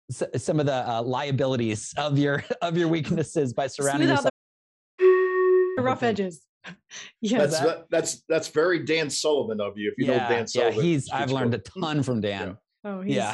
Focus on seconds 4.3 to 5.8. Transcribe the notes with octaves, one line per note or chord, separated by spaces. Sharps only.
F#4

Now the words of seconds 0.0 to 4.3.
some of the uh, liabilities of your of your weaknesses by surrounding Smooth yourself out